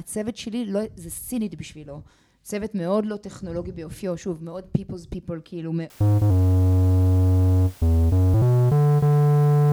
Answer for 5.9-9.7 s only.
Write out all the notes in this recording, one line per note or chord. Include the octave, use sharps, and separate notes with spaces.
G#2
G#2
F#2
E2
F#2
A2
B2
D3
D3